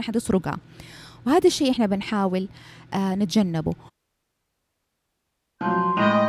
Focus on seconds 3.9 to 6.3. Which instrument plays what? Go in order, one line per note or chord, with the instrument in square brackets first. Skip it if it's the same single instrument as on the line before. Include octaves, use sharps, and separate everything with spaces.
[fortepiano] F3 F#3 [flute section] C6 G6
[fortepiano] A2 [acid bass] G#3 [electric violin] D#5 G5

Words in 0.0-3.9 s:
أحد يسرقها. وهذا الشيء إحنا بنحاول آه نتجنبه.